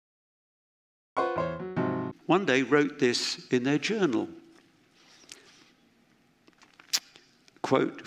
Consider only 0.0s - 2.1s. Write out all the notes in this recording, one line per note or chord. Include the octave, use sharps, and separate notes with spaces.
F4 B4 C5 F#5 C#6
E2 C5 C#5
F#3
G#2 C3 F3 F#3